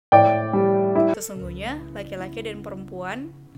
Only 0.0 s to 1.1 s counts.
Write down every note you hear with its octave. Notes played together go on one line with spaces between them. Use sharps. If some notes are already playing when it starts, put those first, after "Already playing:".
A2 D5 G5
G3
E4